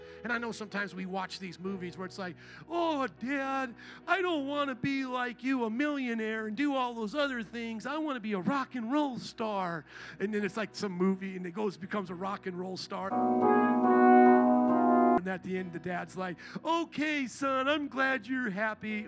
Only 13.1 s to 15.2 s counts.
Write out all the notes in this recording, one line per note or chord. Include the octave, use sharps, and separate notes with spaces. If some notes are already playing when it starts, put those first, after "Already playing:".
Already playing: A#2 F#3 B3 D#4
A#2 F#3 B3 D#4 G#4
B2 G#3 B3 D#4 F#4
B2 G#3 B3 D#4
B2 G#3 D#4 F4 G#4